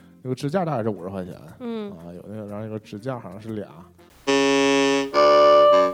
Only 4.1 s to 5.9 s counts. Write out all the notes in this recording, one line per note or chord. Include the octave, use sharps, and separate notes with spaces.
C#3
D2 D5
F#2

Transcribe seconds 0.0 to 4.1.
那个支架大概是五十块钱嗯啊，有那个然后那个支架好像是俩